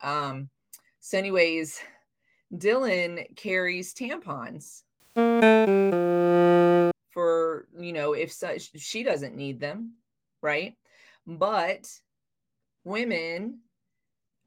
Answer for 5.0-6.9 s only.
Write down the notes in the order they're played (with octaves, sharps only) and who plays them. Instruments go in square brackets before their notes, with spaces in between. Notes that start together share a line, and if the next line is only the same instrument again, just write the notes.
[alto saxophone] A#3
A3
G3
F3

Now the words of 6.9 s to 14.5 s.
for you know if such she doesn't need them right? But women